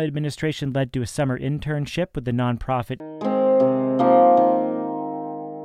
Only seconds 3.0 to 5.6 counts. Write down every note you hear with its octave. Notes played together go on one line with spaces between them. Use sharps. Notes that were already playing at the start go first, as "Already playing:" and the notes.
Already playing: D#3
G#3 C4
C3
F3 A#3 D#4
D#3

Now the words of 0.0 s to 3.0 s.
administration led to a summer internship with the nonprofit